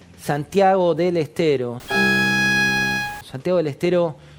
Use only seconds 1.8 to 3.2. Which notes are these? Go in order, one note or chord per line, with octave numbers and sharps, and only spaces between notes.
C2 C3 G#5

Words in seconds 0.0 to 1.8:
Santiago del Estero.